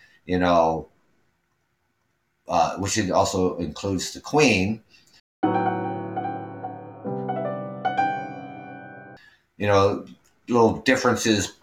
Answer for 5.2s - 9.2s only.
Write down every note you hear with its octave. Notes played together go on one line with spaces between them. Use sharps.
A2 F#3 B3 F#5
G5
F#5
G5
F#5
G5
F#5
C3 G3 B3
F#5
E5
D5
F#5
G5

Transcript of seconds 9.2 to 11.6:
You know, little differences.